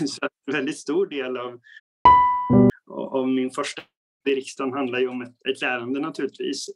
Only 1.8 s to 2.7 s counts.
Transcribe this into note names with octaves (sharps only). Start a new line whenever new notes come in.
B5
B2 G3